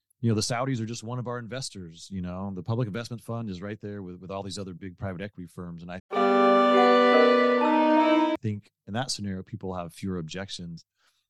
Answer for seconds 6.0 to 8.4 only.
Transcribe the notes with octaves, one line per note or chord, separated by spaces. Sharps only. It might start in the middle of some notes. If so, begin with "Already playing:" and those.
G3 B3 G#4 D5 F5
G4 B4 F#5
C#4 A#4 D#5
D#4 A5 E6
E4 D#5 E5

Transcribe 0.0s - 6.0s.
you know the saudis are just one of our investors you know the public investment fund is right there with, with all these other big private equity firms and i